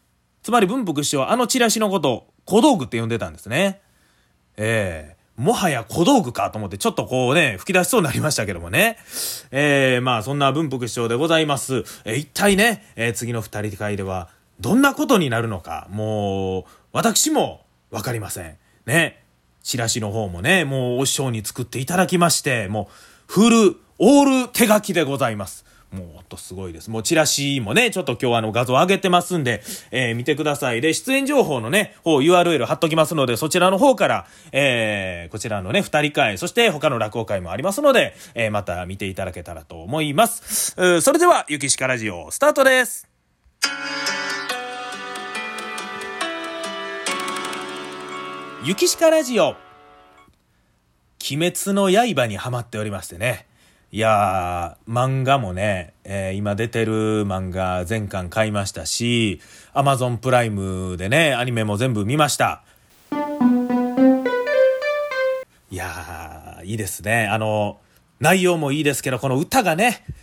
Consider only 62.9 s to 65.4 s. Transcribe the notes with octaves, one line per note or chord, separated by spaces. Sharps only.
D4
B3
B3
C4
B4
D5
C5
D5
C5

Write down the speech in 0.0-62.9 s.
つまり文福師匠はあのチラシのことを小道具って呼んでたんですね。ええもはや小道具かと思って、ちょっとこうね、吹き出しそうになりましたけどもね。えー、まあそんな文福師匠でございます。えー、一体ね、えー、次の二人会では、どんなことになるのか、もう、私もわかりません。ね。チラシの方もね、もうお師匠に作っていただきまして、もう、フル、オール手書きでございます。もうほんとすごいです。もうチラシもね、ちょっと今日あの画像上げてますんで、えー、見てください。で、出演情報のね、方 URL 貼っときますので、そちらの方から、えー、こちらのね、二人会、そして他の落語会もありますので、えー、また見ていただけたらと思います。それでは、ゆきしかラジオ、スタートです。ゆきしかラジオ、鬼滅の刃にハマっておりましてね。いやー、漫画もね、えー、今出てる漫画全巻買いましたし、アマゾンプライムでね、アニメも全部見ました。